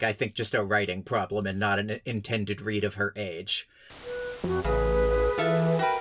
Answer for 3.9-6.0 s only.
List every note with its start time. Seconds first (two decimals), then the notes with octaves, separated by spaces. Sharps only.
4.04 B4
4.44 F2 F#4
4.64 A1 C#3 G#4 B4
5.38 E3 F4 A4 E5
5.79 F#4 A#4 B4 G5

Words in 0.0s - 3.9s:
I think, just a writing problem and not an intended read of her age.